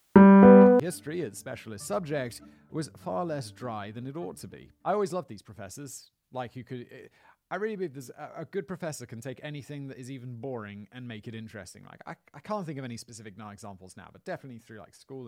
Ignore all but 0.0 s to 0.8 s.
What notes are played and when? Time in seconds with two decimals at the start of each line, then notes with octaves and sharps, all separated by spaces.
0.16 G3
0.43 B3